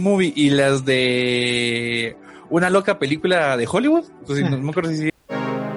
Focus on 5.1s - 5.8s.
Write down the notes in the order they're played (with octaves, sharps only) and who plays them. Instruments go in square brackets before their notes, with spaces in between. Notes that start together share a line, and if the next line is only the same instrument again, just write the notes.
[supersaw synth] C3 D#3 G#3 C4 A#4 C#5